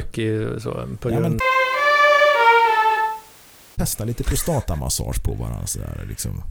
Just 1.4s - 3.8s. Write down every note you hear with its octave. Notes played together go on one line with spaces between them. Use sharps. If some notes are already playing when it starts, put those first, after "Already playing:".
Already playing: C5
D5
A#4
A4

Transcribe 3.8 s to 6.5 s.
testa lite prostatamassage på varandra sådär liksom.